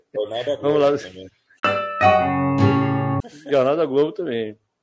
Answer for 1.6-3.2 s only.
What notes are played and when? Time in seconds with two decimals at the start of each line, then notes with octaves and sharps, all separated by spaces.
1.64 D5 E6
2.01 F#2 F#4 D#5 F#5 G5
2.21 C#3
2.58 A2 C#4 G4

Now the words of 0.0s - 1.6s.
Jornal da Globo Vamos lá. Também.